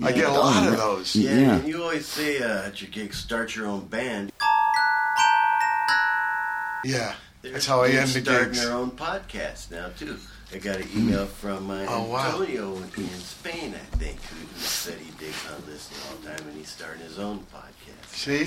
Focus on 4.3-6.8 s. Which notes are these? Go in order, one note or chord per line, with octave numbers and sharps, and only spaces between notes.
A5 A#5 D6 G#6
F#6 B6
A5 A#5 C6 G6 D7 E7
A#6 E7
B5 E6 F#6 G#6 A#6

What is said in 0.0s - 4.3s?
I get a Oh, lot of those. Yeah. Yeah, and you always say uh, at your gigs, start your own band.